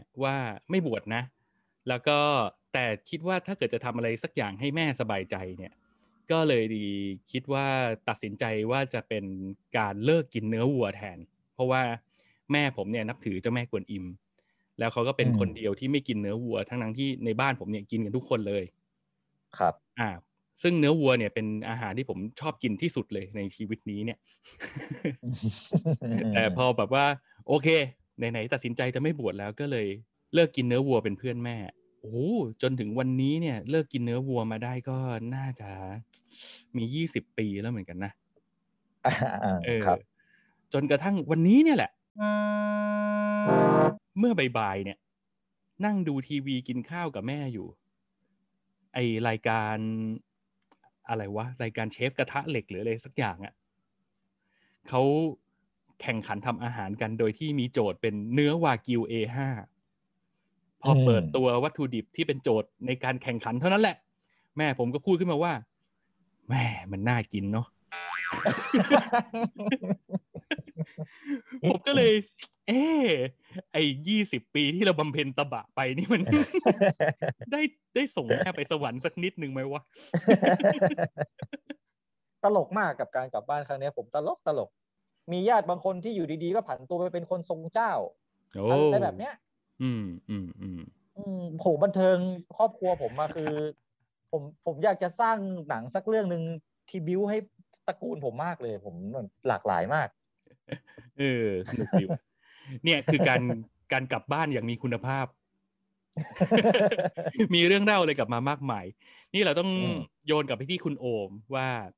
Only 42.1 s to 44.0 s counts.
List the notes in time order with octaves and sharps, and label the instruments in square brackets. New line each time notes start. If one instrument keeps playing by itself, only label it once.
[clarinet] G#3
[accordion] C3 D#3 F3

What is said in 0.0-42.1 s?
ว่าไม่บวชนะแล้วก็แต่คิดว่าถ้าเกิดจะทำอะไรสักอย่างให้แม่สบายใจเนี่ยก็เลยดีคิดว่าตัดสินใจว่าจะเป็นการเลิกกินเนื้อวัวแทนเพราะว่าแม่ผมเนี่ยนับถือเจ้าแม่กวนอิมแล้วเขาก็เป็นอืมคนเดียวที่ไม่กินเนื้อวัว ทั้งนั้นที่ในบ้านผมเนี่ยกินกันทุกคนเลยครับ อ่าซึ่งเนื้อวัวเนี่ยเป็นอาหารที่ผมชอบกินที่สุดเลยในชีวิตนี้เนี่ยแต่พอแบบว่าโอเคไหนๆตัดสินใจจะไม่บวชแล้วก็เลยเลิกกินเนื้อวัวเป็นเพื่อนแม่โอ้โหจนถึงวันนี้เนี่ย เลิกกินเนื้อวัวมาได้ก็น่าจะมียี่สิบปีแล้วเหมือนกันนะอ่าเออครับจนกระทั่งวันนี้เนี่ยแหละ